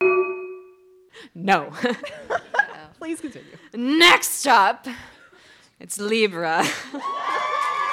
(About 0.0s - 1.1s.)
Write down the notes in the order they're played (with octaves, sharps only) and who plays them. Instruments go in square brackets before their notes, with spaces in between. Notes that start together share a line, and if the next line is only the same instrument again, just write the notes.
[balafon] F#4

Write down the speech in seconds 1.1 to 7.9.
no. please continue. Next up, it's Libra.